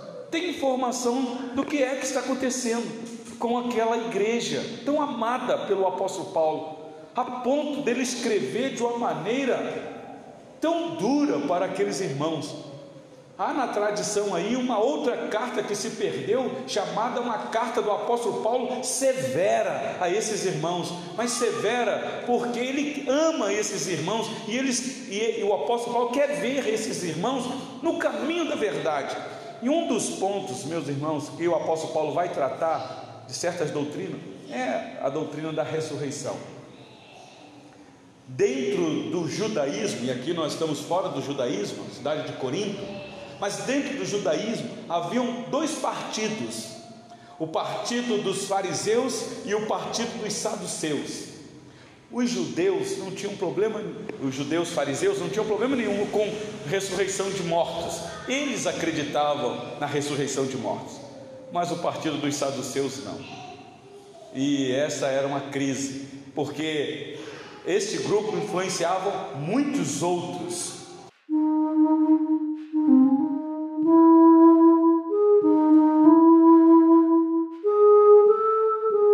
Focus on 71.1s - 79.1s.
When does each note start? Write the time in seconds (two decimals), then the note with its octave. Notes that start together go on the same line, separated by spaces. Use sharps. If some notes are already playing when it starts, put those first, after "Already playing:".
71.30 D#4
72.73 D#4
72.88 C4
73.05 C#4
73.20 D#4
73.84 E4
75.10 G#4
75.43 D#4
75.74 D#4
76.05 E4
77.64 G#4
78.27 A4
78.91 G#4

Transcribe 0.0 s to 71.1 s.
tem informação do que é que está acontecendo com aquela igreja tão amada pelo apóstolo Paulo, a ponto dele escrever de uma maneira tão dura para aqueles irmãos. Há na tradição aí uma outra carta que se perdeu, chamada uma carta do apóstolo Paulo severa a esses irmãos, mas severa porque ele ama esses irmãos e, eles, e o apóstolo Paulo quer ver esses irmãos no caminho da verdade. E um dos pontos, meus irmãos, que o apóstolo Paulo vai tratar de certas doutrinas é a doutrina da ressurreição. Dentro do judaísmo, e aqui nós estamos fora do judaísmo, cidade de Corinto, mas dentro do judaísmo haviam dois partidos: o partido dos fariseus e o partido dos saduceus. Os judeus não tinham problema, os judeus fariseus não tinham problema nenhum com ressurreição de mortos. Eles acreditavam na ressurreição de mortos. Mas o partido dos saduceus não. E essa era uma crise, porque este grupo influenciava muitos outros